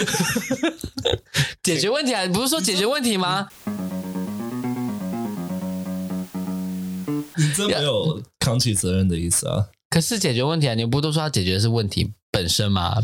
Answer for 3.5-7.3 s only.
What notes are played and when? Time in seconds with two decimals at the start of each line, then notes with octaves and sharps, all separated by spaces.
3.67 G#2
3.79 F#2
3.91 F#2
4.03 F#2
4.15 F#2
4.27 G#2
4.40 A#2
4.52 B2
4.64 B2
4.76 B2
4.88 G#2
5.00 F#2
5.13 A#2
5.25 G#2
5.37 F2
5.49 F#2
5.61 F#2
5.86 F#2
6.10 F#2
6.34 F#2
6.47 F#2
7.08 D3